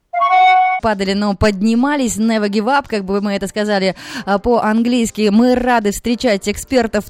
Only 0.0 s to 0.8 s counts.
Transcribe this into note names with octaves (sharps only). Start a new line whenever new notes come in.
F5
C#6
F#5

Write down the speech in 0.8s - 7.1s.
Падали, но поднимались. Never give up, как бы мы это сказали а, по-английски. Мы рады встречать экспертов